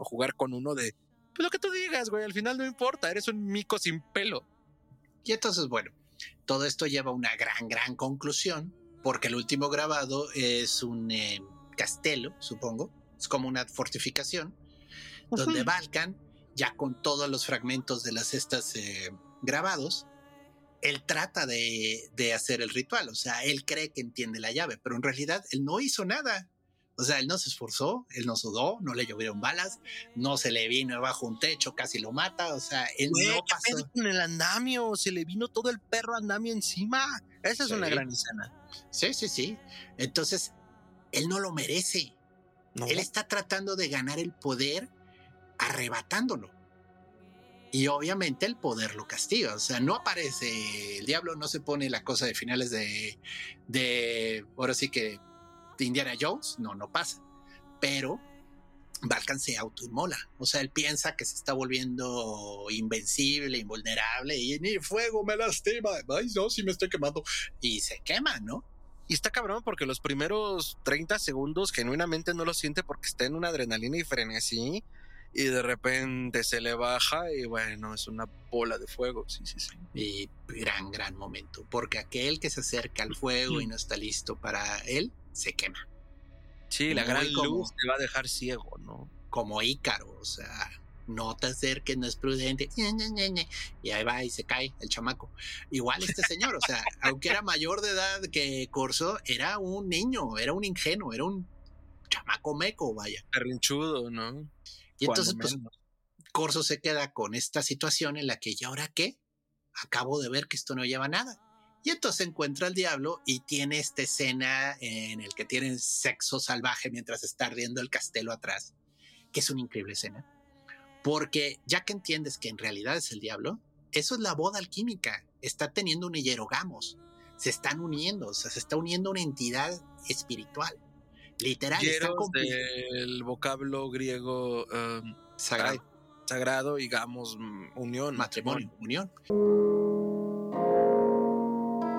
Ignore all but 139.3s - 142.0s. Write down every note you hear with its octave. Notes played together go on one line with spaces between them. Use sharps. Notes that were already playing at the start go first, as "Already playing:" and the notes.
Already playing: G#2 E3 G#3
D4
C#3 F3 A#3 D#4
E4